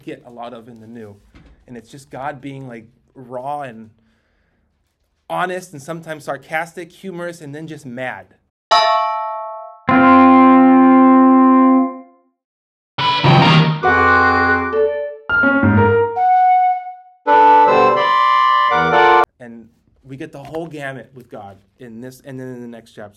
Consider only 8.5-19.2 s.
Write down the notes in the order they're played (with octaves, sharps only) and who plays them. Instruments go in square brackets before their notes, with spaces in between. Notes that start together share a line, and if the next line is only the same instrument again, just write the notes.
[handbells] E5 F5 A5 C#6 E6
[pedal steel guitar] C4 F4
[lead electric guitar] D3 B4
[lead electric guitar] F#2 G5 [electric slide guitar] C#3 F3 F#3
[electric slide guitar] D#3 A#5 [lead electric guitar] G3 A#3
[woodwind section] F2 C6 D6 [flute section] F#4 G#4 F#6 [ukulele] B4 F#5
[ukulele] A4 [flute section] D5
[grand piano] F6
C#4
G#2
A#4
[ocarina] F#5
[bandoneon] D4 A4 B4
B2 D3 G3 C5 E6
D5 B5 C6
E2 A#4 F#5 D6
F4 A4 A#4 D5 F#5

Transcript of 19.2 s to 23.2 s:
And we get the whole gamut with God in this and then in the next chapter.